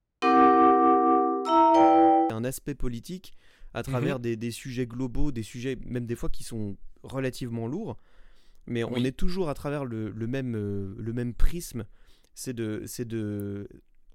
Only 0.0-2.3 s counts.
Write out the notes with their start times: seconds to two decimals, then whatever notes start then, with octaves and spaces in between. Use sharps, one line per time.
0.22 C4 E4 G4 A#4 F#5 D6
1.45 E4 E5 A#5 E6
1.74 E4 B4 D5 G5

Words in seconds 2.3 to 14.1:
un aspect politique à travers Mhm. des, des sujets globaux, des sujets même des fois qui sont relativement lourds, mais on est toujours à travers le, le même, euh, le même prisme, c'est de, c'est de,